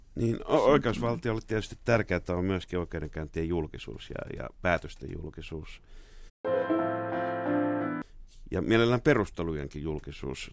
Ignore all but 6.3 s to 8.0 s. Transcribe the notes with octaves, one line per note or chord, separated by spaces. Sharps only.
A2 F3 C4 F4 C5
B4
C5
E4
A2 F3 C4 F4
A2 F3 C4 F4
A2 F3 C4 D4 F4
E3 B3 E4